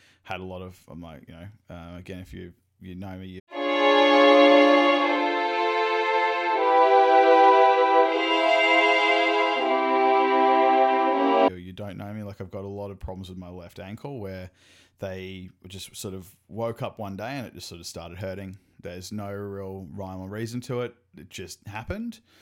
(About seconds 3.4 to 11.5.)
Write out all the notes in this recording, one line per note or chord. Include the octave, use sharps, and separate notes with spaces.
D4 F4 G#4 C#5
F4 A4 C5
E4 G4 B4
E4 G#4 C5 F5
C4 E4 G4
A#3 C#4 E4 G4 A#4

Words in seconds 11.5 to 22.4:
or you don't know me like I've got a lot of problems with my left ankle where they just sort of woke up one day and it just sort of started hurting there's no real rhyme or reason to it it just happened